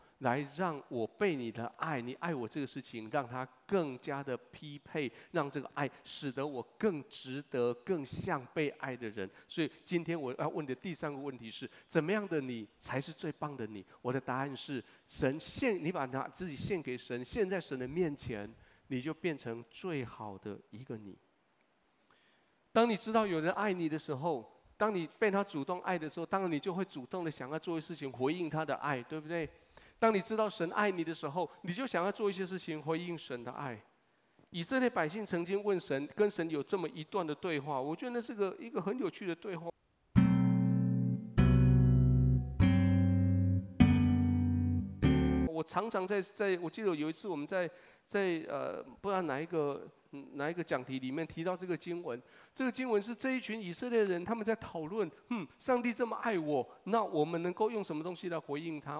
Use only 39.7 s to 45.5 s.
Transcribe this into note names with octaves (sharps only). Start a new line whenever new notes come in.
B2 F#3 A3 C4
C2 C3 F#3 B3
G2 F#3 C4
F#2 D3 G3 B3
D2 D3 F#3 C4